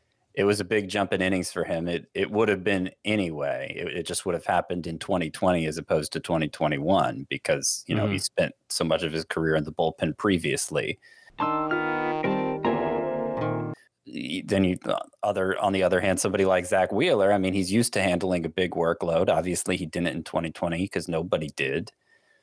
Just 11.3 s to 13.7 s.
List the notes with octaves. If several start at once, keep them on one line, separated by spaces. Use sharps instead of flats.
D#3 D4 D#4 A5 C6 E6
B3 F4 F6
D#3 G3 C4 A#4 A5
E2 D3 A#3 C4 F4 E5 G#5 A#5
C5
A#2 D#3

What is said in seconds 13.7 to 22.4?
then you uh, other on the other hand somebody like Zack Wheeler I mean he's used to handling a big workload obviously he didn't in 2020 because nobody did